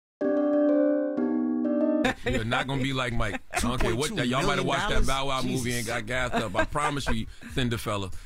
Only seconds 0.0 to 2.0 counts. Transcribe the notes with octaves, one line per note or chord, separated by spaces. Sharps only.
C4 D4 G4 D5
D4 D5
D4 D5
C5
B3 D#4 G4
D4 D5
D#4 D#5